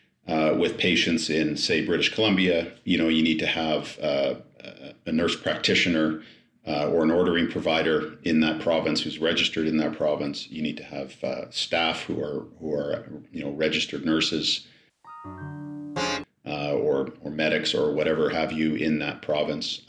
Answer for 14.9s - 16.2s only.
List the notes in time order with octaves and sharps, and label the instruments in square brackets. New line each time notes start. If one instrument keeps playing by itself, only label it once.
[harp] A#5 D#6 F6
F#2 D4
D3 G6
[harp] F1 G4 [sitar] F3 G#3 C#4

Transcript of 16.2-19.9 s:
uh, or or medics or whatever have you in that province.